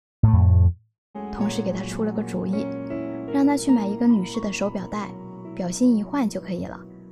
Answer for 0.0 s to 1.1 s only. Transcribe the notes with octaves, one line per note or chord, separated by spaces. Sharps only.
F2 A2 A3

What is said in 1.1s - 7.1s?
同事给他出了个主意，让他去买一个女士的手表带，表芯一换就可以了。